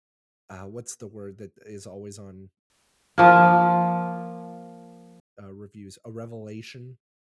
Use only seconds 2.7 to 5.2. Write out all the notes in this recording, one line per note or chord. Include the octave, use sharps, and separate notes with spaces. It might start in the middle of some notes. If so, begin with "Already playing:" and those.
F3 A#3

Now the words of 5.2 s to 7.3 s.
uh, reviews? A revelation